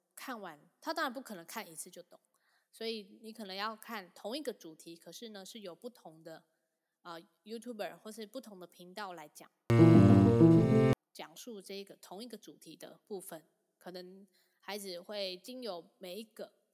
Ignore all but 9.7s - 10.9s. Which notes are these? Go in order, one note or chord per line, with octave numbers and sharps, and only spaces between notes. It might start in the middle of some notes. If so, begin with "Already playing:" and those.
Already playing: A#2
E3
G2
G2
A#3
E3
C3 A3
A3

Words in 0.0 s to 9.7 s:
看完，他当然不可能看一次就懂，所以你可能要看同一个主题，可是呢是有不同的 啊、YouTuber 或是不同的频道来讲